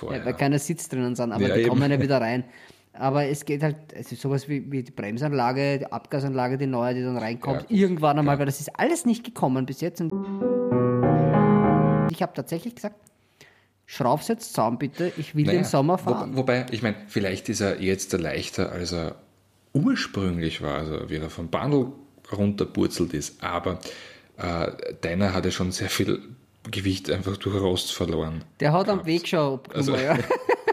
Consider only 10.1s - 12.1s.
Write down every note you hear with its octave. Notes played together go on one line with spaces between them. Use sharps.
G3
B3
B2
D#2
G#3
D#2